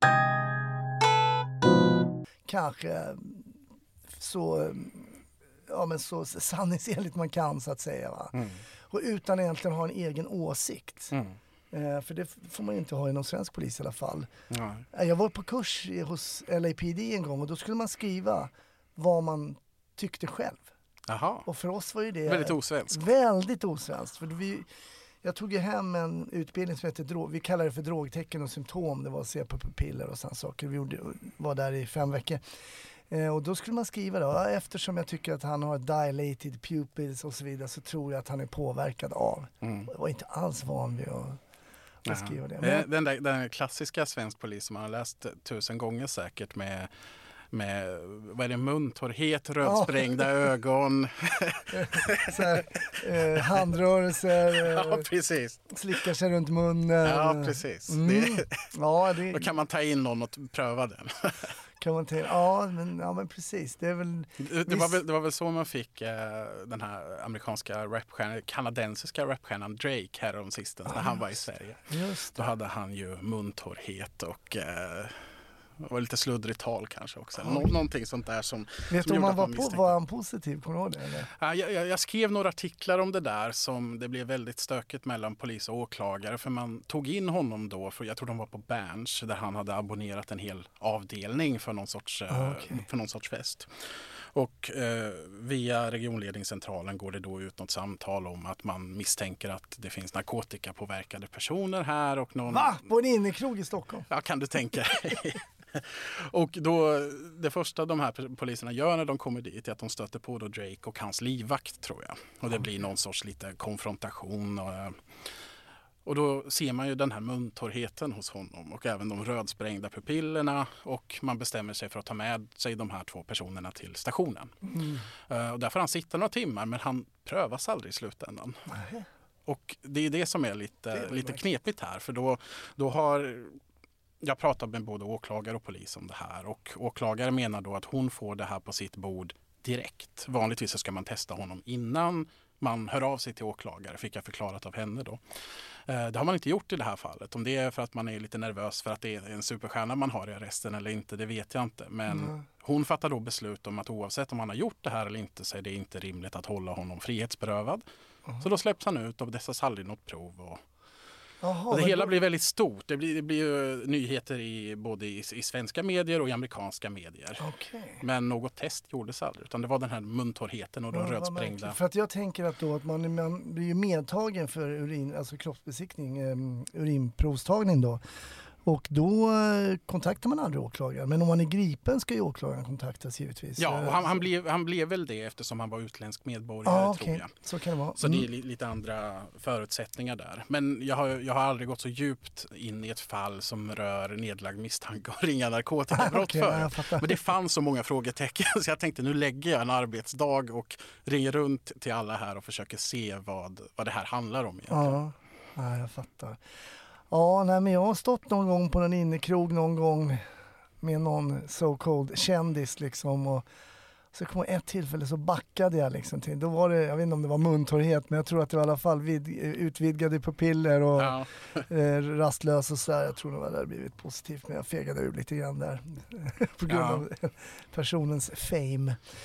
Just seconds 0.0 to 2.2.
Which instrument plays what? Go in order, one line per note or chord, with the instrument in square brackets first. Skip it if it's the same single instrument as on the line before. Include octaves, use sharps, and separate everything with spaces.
[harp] C3 G#3 [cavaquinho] D#5 [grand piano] G5 G6 G#6
[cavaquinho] A4 B4
[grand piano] G#1 B2 F3 [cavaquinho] B4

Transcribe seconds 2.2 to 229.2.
kanske så ja, men så sanningsenligt man kan så att säga. Va? Och utan egentligen ha en egen åsikt. Eh, för det får man ju inte ha inom svensk polis i alla fall. Ja. Eh, Jag var på kurs i- hos LAPD en gång och då skulle man skriva vad man tyckte själv. Jaha, Och för oss var ju det väldigt osvenskt. Väldigt osvenskt. För vi, jag tog ju hem en utbildning som heter drog, vi kallar det för drogtecken och symptom. Det var att se på pupiller och sådana saker. Vi gjorde, var där i fem veckor. Eh, och då skulle man skriva då, "Ja, eftersom jag tycker att han har dilated pupils och så vidare så tror jag att han är påverkad av. Jag var inte alls van vid att, att skriva det. Eh, Men, Den, där, den klassiska svensk polis som man har läst tusen gånger säkert med med vad är det, muntorrhet, rödsprängda ögon. så här, eh, handrörelser, ja, eh, precis. slickar sig runt munnen. Ja, precis. Mm. Det, Ja, det då kan man ta in någon och pröva den. kan man tänka. Ja men, ja, men precis. Det är väl... Det, det, var väl, det var väl så man fick eh, den här amerikanska rapstjärnan, kanadensiska rapstjärnan Drake härom sistens när han var i Sverige. Just Då hade han ju muntorrhet och eh, var lite sluddrigt tal kanske också. Nå, någonting sånt där som Vet du om han var, på, misstänkte- var han positiv? Kommer du ihåg det? Eller? Ja, jag, jag, skrev några artiklar om det där som det blev väldigt stökigt mellan polis och åklagare. För man tog in honom då, för jag tror de var på Berns, där han hade abonnerat en hel avdelning för någon sorts, eh, Ah, okej. för någon sorts fest. Och eh, via regionledningscentralen går det då ut något samtal om att man misstänker att det finns narkotikapåverkade personer här. Och någon, Va? På en innekrog i Stockholm? Ja, kan du tänka dig. Och då, det första de här poliserna gör när de kommer dit är att de stöter på då Drake och hans livvakt tror jag. Och det blir någon sorts lite konfrontation. Och, eh, och då ser man ju den här muntorrheten hos honom och även de rödsprängda pupillerna. Och man bestämmer sig för att ta med sig de här två personerna till stationen. Eh, Och där får han sitta några timmar men han prövas aldrig i slutändan. Och det är det som är lite, lite knepigt här. För då, då har jag pratat med både åklagare och polis om det här. Och åklagare menar då att hon får det här på sitt bord direkt. Vanligtvis så ska man testa honom innan man hör av sig till åklagare, fick jag förklarat av henne då. Eh, Det har man inte gjort i det här fallet. Om det är för att man är lite nervös för att det är en superstjärna man har i arresten eller inte, det vet jag inte. Men hon fattar då beslut om att oavsett om han har gjort det här eller inte så är det inte rimligt att hålla honom frihetsberövad. Så då släpps han ut och dessas aldrig något prov. Och, Och det hela då- blir väldigt stort. Det blir, det blir ju nyheter i både i, i svenska medier och i amerikanska medier. Okej. Men något test gjordes aldrig. Utan det var den här muntorrheten och de Ja, rödsprängda. För att jag tänker att då att man, man blir medtagen för urin, alltså kroppsbesiktning, um, urinprovstagning då. Och då eh, kontaktar man aldrig åklagaren. Men om man är gripen ska ju åklagaren kontaktas givetvis. Ja, Eh, och han, han, blev, han blev väl det eftersom han var utländsk medborgare Ja, tror jag. Så kan det vara. Så det är Mm. li, lite andra förutsättningar där. Men jag har, jag har aldrig gått så djupt in i ett fall som rör nedlagd misstanke och ringa narkotikabrott Okej, för. jag fattar. Men det fanns så många frågetecken så jag tänkte nu lägger jag en arbetsdag och ringer runt till alla här och försöker se vad, vad det här handlar om. Egentligen. Ja, ja, jag fattar. Ja, nej, men jag har stått någon gång på någon innekrog någon gång med någon so called kändis liksom och så ihåg ett tillfälle så backade jag liksom till, då var det, jag vet inte om det var muntorrhet, men jag tror att det var i alla fall vid, utvidgade pupiller och Ja. eh, rastlös och sådär. Jag tror nog att det hade blivit positivt, men jag fegade ur lite grann där. på grund Ja. av personens fame.